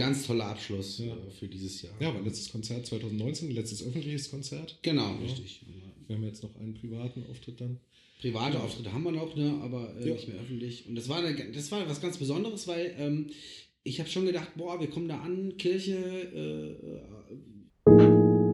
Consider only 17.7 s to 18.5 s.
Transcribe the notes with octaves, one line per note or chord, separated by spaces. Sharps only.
A2 F3 A#3 D#4 G#4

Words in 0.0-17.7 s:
ganz toller Abschluss ja. Äh, für dieses Jahr. Ja, war letztes Konzert 2019, letztes öffentliches Konzert. Genau, richtig. Wir haben jetzt noch einen privaten Auftritt dann. Private Auftritte haben wir noch, ne, aber äh, nicht mehr öffentlich. Und das war, eine, das war was ganz Besonderes, weil ähm, ich habe schon gedacht, boah, wir kommen da an, Kirche, äh,